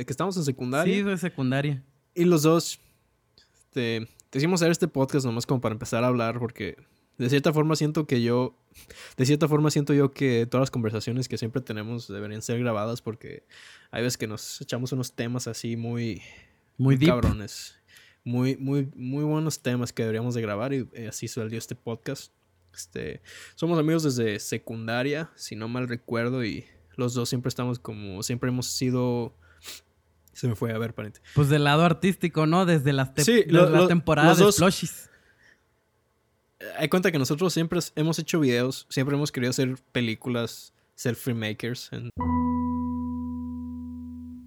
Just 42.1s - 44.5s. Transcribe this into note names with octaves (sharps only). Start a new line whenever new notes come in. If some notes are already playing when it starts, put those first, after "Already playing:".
E2 B3 B5